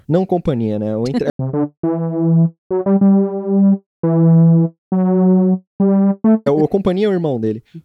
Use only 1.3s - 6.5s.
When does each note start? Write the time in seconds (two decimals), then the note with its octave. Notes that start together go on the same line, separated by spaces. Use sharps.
1.39 C3
1.53 D3
1.83 E3
2.71 F#3
2.86 G3
3.01 G3
4.03 E3
4.92 F#3
5.80 G3
6.24 A3